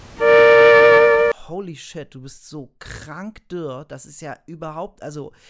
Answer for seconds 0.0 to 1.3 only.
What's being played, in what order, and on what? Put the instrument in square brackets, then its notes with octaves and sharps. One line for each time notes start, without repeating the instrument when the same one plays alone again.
[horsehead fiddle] A#4 D5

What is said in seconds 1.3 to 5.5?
holy shit, du bist so krank dürr. Das ist ja überhaupt, also